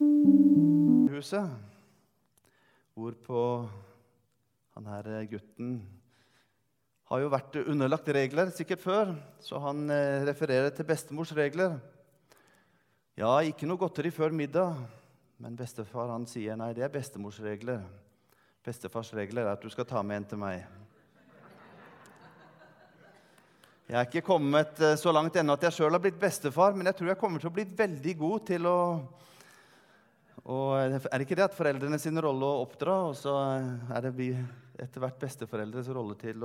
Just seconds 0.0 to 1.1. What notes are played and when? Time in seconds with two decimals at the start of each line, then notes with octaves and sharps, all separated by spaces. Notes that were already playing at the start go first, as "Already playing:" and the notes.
Already playing: D4
0.24 G3 C#4
0.56 E3
0.88 B3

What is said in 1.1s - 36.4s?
huset? Hvorpå han her eh, gutten har jo vært underlagt regler sikkert før, så han eh, refererer til bestemors regler. Ja, ikke noe godteri før middag, men bestefar han sier nei, det er bestemors regler. Bestefars regler er at du skal ta med en til meg. Jeg er ikke kommet eh, så langt ennå at jeg sjøl har blitt bestefar, men jeg tror jeg kommer til å bli veldig god til å og Er det ikke det at foreldrene sin rolle å oppdra, og så er det vi etter hvert besteforeldres rolle til